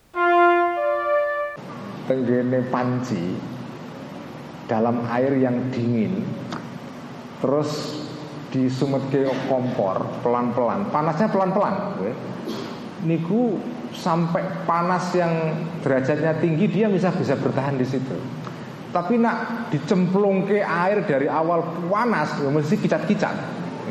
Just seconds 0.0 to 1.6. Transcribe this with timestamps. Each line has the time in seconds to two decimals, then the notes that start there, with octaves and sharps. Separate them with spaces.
0.16 F4
0.78 D5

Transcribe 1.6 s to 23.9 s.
tenggene panci dalam air yang dingin terus ke kompor pelan-pelan panasnya pelan-pelan niku sampai panas yang derajatnya tinggi dia bisa bisa bertahan di situ. Tapi nak dicemplung ke air dari awal panas ya mesti kicat-kicat.